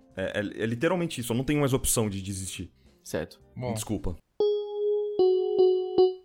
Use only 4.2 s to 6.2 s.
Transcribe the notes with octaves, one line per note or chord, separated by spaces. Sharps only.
G#4
F#4
F#4
F#4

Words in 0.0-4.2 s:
É, é- é literalmente isso. Eu não tenho mais opção de desistir. Certo. Bom, Desculpa.